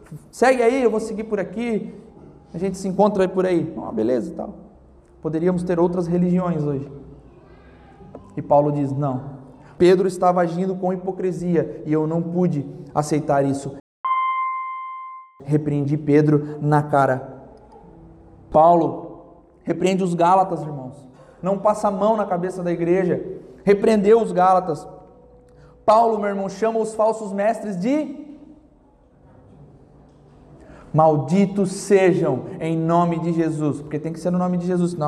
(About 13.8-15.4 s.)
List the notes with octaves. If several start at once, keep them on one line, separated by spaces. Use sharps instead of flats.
C6